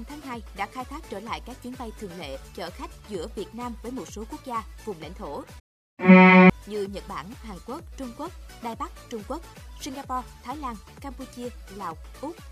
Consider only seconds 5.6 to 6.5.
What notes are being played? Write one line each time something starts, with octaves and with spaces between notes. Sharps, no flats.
F#3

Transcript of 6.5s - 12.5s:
như Nhật Bản, Hàn Quốc, Trung Quốc, Đài Bắc, Trung Quốc, Singapore, Thái Lan, Campuchia, Lào, Úc,